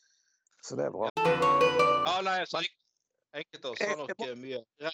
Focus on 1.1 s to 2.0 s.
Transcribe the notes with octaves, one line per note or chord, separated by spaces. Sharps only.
A4
F2 D3 B4
C#5
B4
D5